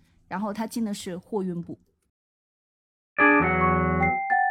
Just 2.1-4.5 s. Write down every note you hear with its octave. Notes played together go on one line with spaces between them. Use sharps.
D4 G#4 D5
E2 F#3 F#5
C#6
G5 C7
F#5 G5 A6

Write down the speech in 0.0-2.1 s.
然后他进的是货运部。